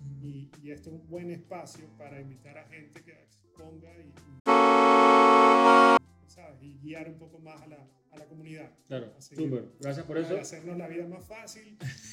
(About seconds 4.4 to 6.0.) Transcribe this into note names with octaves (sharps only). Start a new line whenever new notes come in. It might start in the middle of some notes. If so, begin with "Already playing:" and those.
A#3 C#4 F#4 A4
A#4